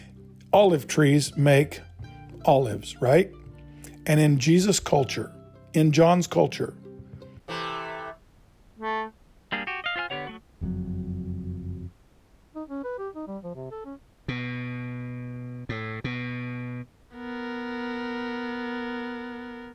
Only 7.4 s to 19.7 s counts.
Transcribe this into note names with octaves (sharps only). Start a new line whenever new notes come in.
C3 E3 A3
A3
G3 A#3 D4 G#4
F#4 G4
D#5 F5
F4 C5 F5 G#5 F6
D3 B3 G4 C#5 F#5
F#3 A3 F#4
F#1 F2 B2 F#3
D#4
C#4
B4
G4
D#4
G3
F3
C3
A4
C#4
B2
A2
B2
B3 A#4